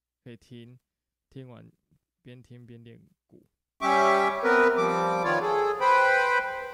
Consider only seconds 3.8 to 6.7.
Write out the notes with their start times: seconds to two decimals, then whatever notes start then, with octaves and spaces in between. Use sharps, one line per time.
3.81 G3 C#4 G4 E5 C#6 D6
4.44 B3 C4 A#4 B4
4.77 F3 G3 D6
5.24 D#3 B3 F4 C#5 D5
5.42 G#4 A4
5.80 B4 C5 G5 B5